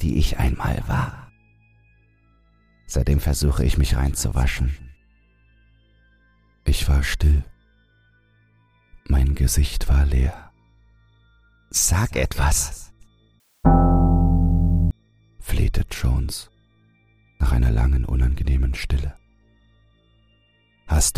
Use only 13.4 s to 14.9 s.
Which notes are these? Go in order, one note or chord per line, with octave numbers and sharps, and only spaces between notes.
F1 F2 E3 C4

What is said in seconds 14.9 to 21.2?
flehte Jones nach einer langen, unangenehmen Stille. Hast